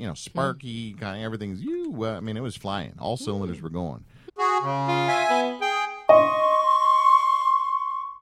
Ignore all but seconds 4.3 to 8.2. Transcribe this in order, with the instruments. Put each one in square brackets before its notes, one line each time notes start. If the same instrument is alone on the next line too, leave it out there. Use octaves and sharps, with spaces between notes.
[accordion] F#4 G#4
C#3
[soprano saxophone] F4
[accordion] E5 G#5
[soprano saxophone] B3
[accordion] G#4 [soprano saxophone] G5
[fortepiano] D#5 [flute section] C6 C#6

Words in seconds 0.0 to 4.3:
You know, sparky, kind of everything's you. Uh, I mean, it was flying. All Hmm. cylinders were going.